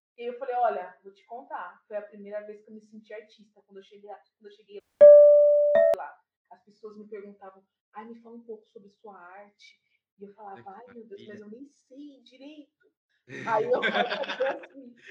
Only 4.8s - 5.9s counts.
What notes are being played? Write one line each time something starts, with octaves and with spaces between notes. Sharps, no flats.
D5
E5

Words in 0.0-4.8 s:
E eu falei, olha, vou te contar. Foi a primeira vez que eu me senti artista quando eu cheguei, quando eu cheguei